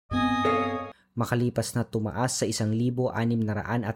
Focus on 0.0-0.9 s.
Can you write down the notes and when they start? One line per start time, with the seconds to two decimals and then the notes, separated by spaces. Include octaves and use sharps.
0.11 G2 B3 C4 D#5 G#5 D#6
0.45 A4 C#5 F5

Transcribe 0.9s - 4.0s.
Makalipas na tumaas sa 1,602